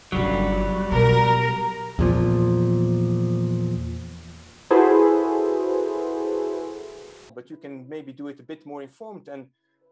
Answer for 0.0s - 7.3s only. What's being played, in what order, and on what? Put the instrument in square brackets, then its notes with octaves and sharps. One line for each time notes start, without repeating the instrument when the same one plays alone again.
[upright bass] G1 C#3 [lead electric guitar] F#3 G3
[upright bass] B2 [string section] A#4
[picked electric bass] E2 A#2 F3
[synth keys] E4 F#4 G#4 A4 B4 C5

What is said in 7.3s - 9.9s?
but you can maybe do it a bit more informed and